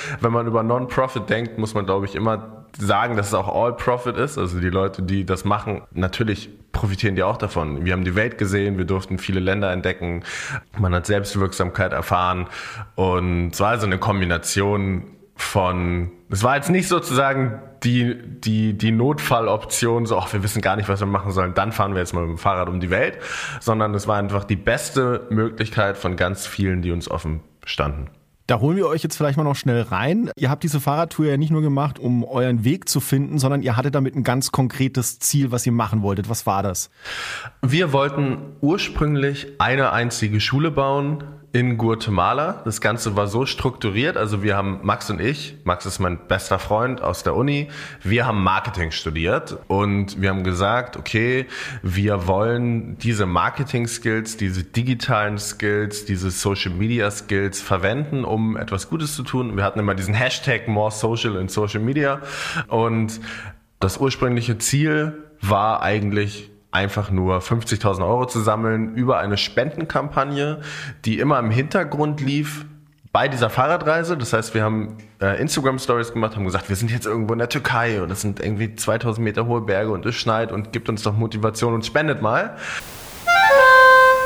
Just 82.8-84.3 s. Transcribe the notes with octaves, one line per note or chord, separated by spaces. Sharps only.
F5
G5
A5
C#5
C5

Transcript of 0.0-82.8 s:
wenn man über Non-Profit denkt, muss man, glaube ich, immer sagen, dass es auch All-Profit ist. Also die Leute, die das machen, natürlich profitieren die auch davon. Wir haben die Welt gesehen, wir durften viele Länder entdecken, man hat Selbstwirksamkeit erfahren und es war also eine Kombination von, es war jetzt nicht sozusagen die, die, die Notfalloption, so, ach, wir wissen gar nicht, was wir machen sollen, dann fahren wir jetzt mal mit dem Fahrrad um die Welt, sondern es war einfach die beste Möglichkeit von ganz vielen, die uns offen standen. Da holen wir euch jetzt vielleicht mal noch schnell rein. Ihr habt diese Fahrradtour ja nicht nur gemacht, um euren Weg zu finden, sondern ihr hattet damit ein ganz konkretes Ziel, was ihr machen wolltet. Was war das? Wir wollten ursprünglich eine einzige Schule bauen, in Guatemala. Das Ganze war so strukturiert. Also wir haben Max und ich, Max ist mein bester Freund aus der Uni, wir haben Marketing studiert und wir haben gesagt, okay, wir wollen diese Marketing-Skills, diese digitalen Skills, diese Social-Media-Skills verwenden, um etwas Gutes zu tun. Wir hatten immer diesen Hashtag More Social in Social Media und das ursprüngliche Ziel war eigentlich einfach nur 50.000 Euro zu sammeln über eine Spendenkampagne, die immer im Hintergrund lief bei dieser Fahrradreise. Das heißt, wir haben äh, Instagram Stories gemacht, haben gesagt, wir sind jetzt irgendwo in der Türkei und es sind irgendwie 2000 Meter hohe Berge und es schneit und gibt uns doch Motivation und spendet mal.